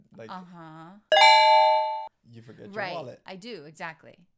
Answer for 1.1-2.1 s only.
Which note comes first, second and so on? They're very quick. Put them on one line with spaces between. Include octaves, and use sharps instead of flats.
D#5 G5 A5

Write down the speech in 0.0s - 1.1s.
like Uh huh.